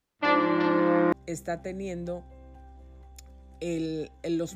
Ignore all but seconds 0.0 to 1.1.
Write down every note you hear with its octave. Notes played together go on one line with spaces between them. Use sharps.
G#2 F3 D4
D4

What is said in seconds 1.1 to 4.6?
está teniendo los